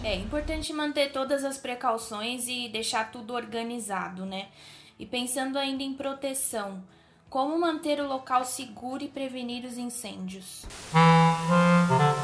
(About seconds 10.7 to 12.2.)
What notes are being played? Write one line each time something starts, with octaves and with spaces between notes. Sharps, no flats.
E3
F3
C3
D3